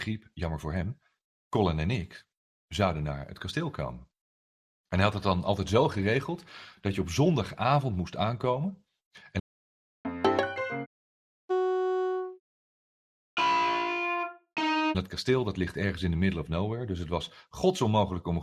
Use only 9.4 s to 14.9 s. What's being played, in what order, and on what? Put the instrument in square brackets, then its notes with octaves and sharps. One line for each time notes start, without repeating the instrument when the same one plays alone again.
[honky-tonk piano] F2
[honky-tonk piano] G2 C4 E4 [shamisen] G4 A4
[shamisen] C#5 [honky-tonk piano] G5 F#6
[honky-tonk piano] C5 C7
C#3 A#3
[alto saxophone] F#4
[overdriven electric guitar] F4 B5
D#4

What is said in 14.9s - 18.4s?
dat kasteel dat ligt ergens in de middle of nowhere. Dus het was godsonmogelijk om een